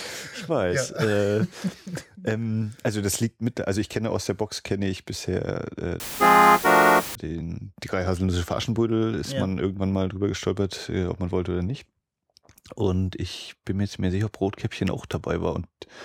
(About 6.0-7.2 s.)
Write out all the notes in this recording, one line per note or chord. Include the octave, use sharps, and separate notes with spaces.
F3 G#3 C4 F4 G#4
F3 A3 D4 F#4 A#4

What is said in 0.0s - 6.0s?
Ich weiß. Ja. Äh, ähm, also das liegt mit, also ich kenne aus der Box, kenne ich bisher äh,